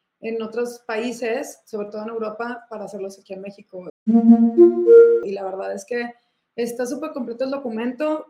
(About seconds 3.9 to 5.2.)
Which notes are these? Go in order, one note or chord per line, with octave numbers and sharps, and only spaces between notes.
A3
A#3
A#3
F4
A#4